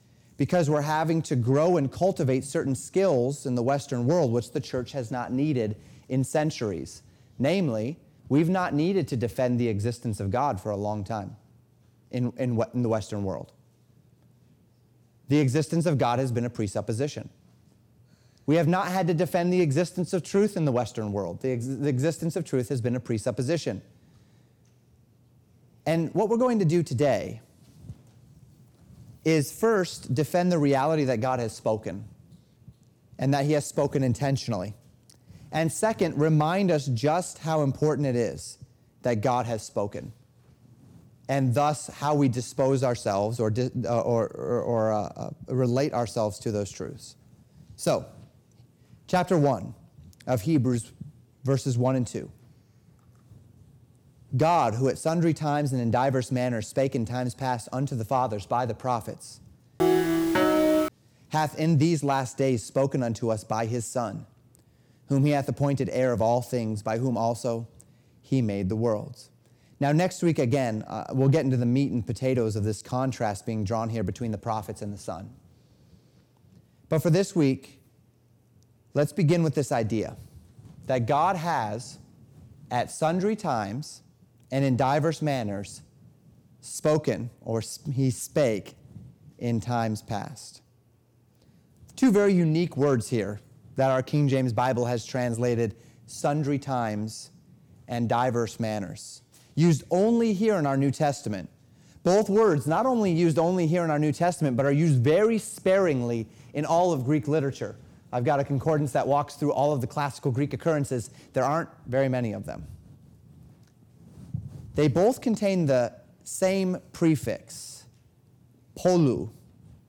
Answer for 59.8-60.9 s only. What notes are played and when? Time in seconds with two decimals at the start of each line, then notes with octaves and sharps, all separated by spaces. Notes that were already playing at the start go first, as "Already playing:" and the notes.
Already playing: E3 F#4
60.05 E4
60.35 F#3 D#4